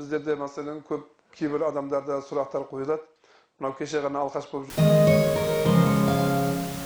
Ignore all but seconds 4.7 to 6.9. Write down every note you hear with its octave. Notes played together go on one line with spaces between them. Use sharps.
D#3 G#3 D#5
C#5
A#4
C#3 F3 G#3 C5
C#5
F5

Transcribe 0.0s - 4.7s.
біздерде мәселен көп кейбір адамдарда сұрақтар қойылады мынау кеше ғана алқаш болып